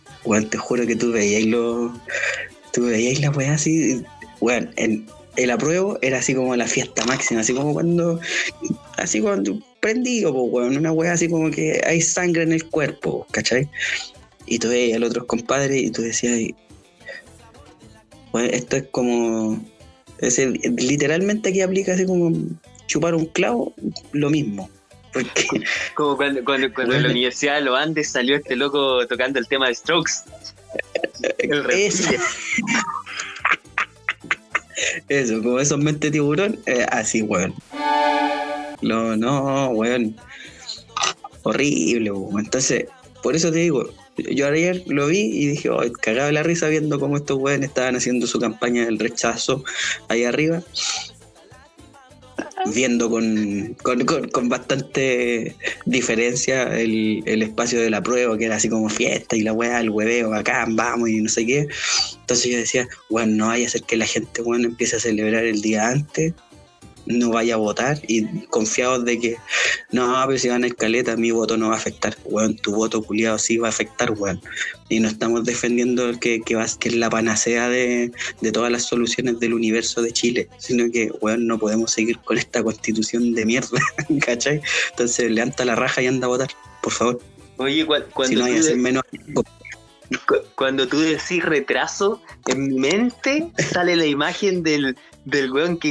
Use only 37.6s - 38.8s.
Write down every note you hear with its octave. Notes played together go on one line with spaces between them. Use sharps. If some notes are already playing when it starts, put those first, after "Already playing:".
D4 A4 D5 F#5 G#5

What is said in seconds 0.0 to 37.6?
weón, te juro que tú veías lo. Tú veías la weá así, weón, en el apruebo era así como la fiesta máxima, así como cuando. Así cuando prendido, po, weón, una weá así como que hay sangre en el cuerpo, ¿cachai? Y tú veías a los otros compadres y tú decías, esto es como. Es el- literalmente aquí aplica así como chupar un clavo, lo mismo. Porque Como cuando, cuando, cuando en la. Universidad de los Andes salió este loco tocando el tema de Strokes. El Eso. Eso, como esos mente tiburón, eh, así, weón.